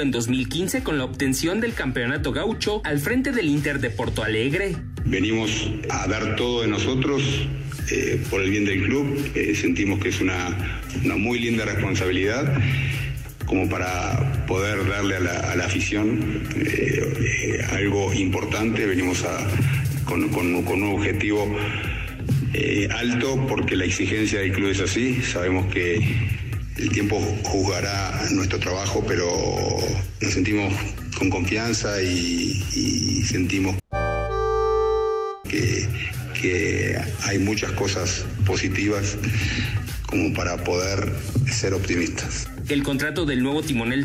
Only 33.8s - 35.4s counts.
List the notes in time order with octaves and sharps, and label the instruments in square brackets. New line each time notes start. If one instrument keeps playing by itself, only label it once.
[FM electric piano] A1 [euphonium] D#2 [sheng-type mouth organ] D5 G5
[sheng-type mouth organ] G4 [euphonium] A4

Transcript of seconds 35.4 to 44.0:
que, que hay muchas cosas positivas como para poder ser optimistas. El contrato del nuevo timonel